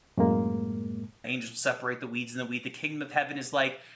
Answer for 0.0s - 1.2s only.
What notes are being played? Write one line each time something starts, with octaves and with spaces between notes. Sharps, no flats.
F#2 A2 G#3 A#3